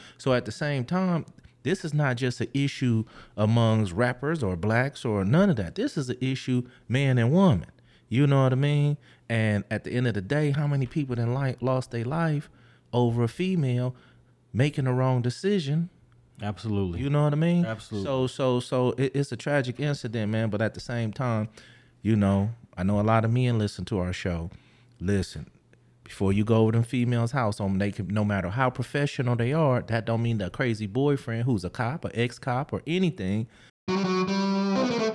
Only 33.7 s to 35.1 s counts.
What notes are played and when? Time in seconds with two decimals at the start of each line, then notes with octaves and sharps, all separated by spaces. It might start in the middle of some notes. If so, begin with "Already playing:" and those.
33.89 F#3
33.96 G3
34.04 F#3
34.28 G3
34.76 C4
34.84 B3
34.90 A#3
34.99 A3